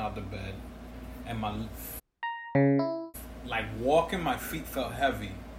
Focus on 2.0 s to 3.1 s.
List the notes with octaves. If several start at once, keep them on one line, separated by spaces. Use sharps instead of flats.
A#5
C#3
E4